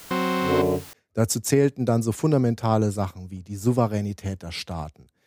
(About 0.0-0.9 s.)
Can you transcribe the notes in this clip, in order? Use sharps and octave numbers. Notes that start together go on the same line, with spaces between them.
F#3 C4
F#2 D3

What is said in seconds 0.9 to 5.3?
Dazu zählten dann so fundamentale Sachen wie die Souveränität der Staaten,